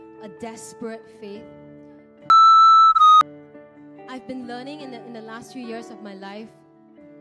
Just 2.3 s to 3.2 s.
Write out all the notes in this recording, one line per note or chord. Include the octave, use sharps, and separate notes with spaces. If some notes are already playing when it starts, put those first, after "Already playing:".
Already playing: E6
E6
D#6